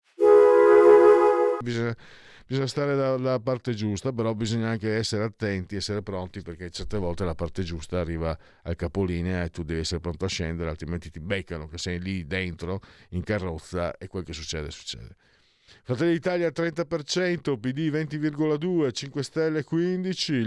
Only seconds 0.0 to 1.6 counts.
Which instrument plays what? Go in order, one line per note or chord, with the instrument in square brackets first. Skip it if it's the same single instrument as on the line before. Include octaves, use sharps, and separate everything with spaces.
[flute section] F4 G#4 B4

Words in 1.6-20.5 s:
bisogna, bisogna, stare dalla parte giusta, però bisogna anche essere attenti, essere pronti perché certe volte la parte giusta arriva al capolinea e tu devi essere pronto a scendere, altrimenti ti beccano che sei lì dentro in carrozza e quel che succede succede. Fratelli d'Italia 30%, PD 20,2%, 5 Stelle 15%,